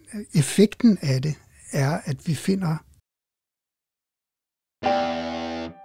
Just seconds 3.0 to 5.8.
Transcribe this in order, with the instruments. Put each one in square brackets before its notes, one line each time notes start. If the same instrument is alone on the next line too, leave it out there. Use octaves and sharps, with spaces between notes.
[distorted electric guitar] E2 [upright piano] D5 G5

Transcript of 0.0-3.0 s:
effekten af det er, at vi finder